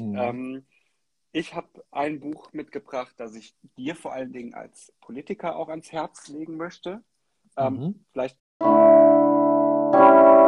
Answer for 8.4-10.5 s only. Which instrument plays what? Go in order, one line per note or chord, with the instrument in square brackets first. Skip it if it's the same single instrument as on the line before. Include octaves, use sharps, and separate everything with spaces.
[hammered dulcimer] D3 A3 E4
G3 C#4 E4